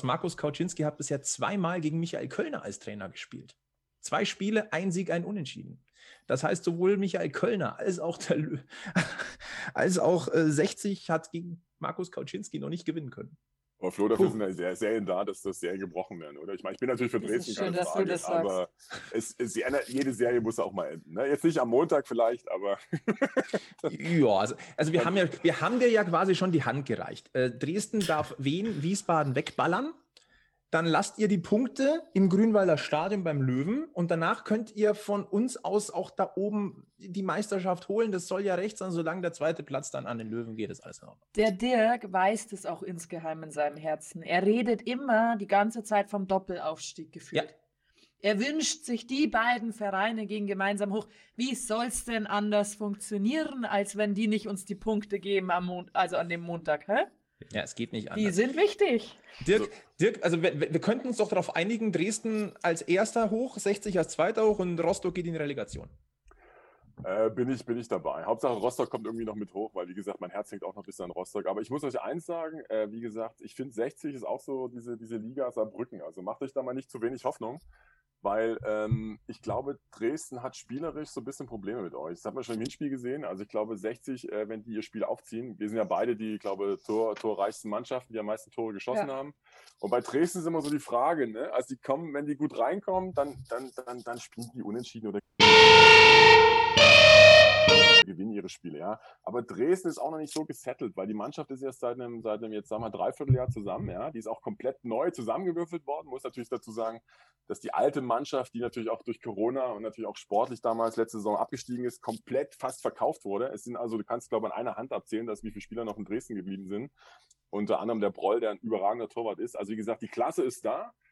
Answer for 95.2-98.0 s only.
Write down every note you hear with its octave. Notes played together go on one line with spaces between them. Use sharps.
A4 A#4
D5 D#5
A#4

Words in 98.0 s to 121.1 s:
gewinnen ihre Spiele, ja. Aber Dresden ist auch noch nicht so gesettelt, weil die Mannschaft ist erst seit einem, seit einem jetzt sagen wir Dreivierteljahr zusammen, ja. Die ist auch komplett neu zusammengewürfelt worden. Muss natürlich dazu sagen, dass die alte Mannschaft, die natürlich auch durch Corona und natürlich auch sportlich damals letzte Saison abgestiegen ist, komplett fast verkauft wurde. Es sind also, du kannst glaube an einer Hand abzählen, dass wie viele Spieler noch in Dresden geblieben sind. Unter anderem der Broll, der ein überragender Torwart ist. Also wie gesagt, die Klasse ist da.